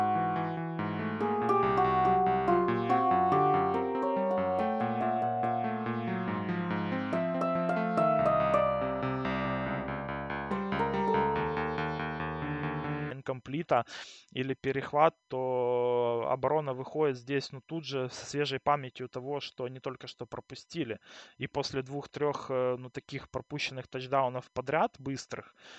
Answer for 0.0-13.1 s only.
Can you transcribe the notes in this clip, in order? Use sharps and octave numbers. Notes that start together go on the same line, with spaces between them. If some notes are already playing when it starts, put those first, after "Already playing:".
Already playing: G#2 F#4
E3
E3
E3
G#2
A3
A#3 G#4
A#2
G4
C2
F#4
C2
F#3 G4
C2
F#3 F4
A#2
C4 F#4
F#2
D3 G4
F#2
C4 A#4
C4
C#5
G3
F#5
F#2
A3 G5
A#2 F#5
A#2 E5
A#2 F#5
A#2 F5
A3
A#2
F#3
G#2
F3
G#2
C4
F3 E5
C4
E5
F3
F5
A3
D#3 E5
C2
D#5
C2
D5
C2
C3
C3
C2
C3
C#2
C#2
C#2
C#2
G3 C5
C#2
A#4
G3
A4
C#2
D#2
D#2
D#2
D#2
D#2
D3
D#2
D3